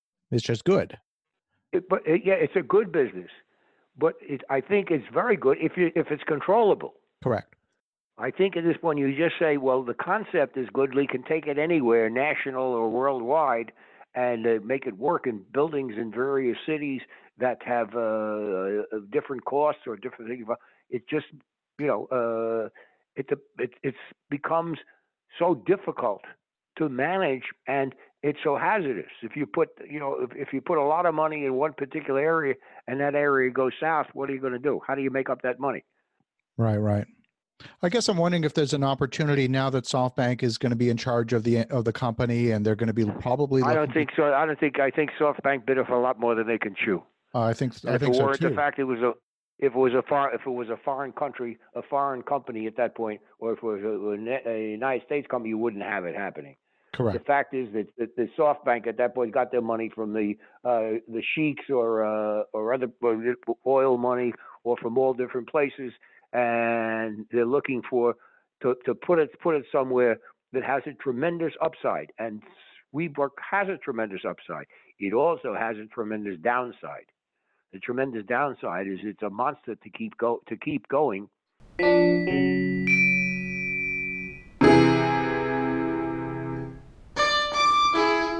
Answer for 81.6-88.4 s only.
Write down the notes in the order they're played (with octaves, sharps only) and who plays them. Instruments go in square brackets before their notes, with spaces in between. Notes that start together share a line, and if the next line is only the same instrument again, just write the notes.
[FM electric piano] F3 D4 [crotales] B6
[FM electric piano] C#3 F#3
[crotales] D7 D#7
[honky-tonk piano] C3 E3 G#4
[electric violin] D5
D6
E4 G#4